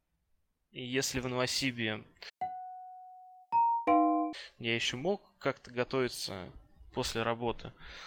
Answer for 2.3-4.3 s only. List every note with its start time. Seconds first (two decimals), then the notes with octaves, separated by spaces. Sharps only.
2.41 F#5
3.52 A#5
3.87 D#4 B4 F5 G5 C6 D7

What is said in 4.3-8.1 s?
я еще мог как-то готовиться после работы,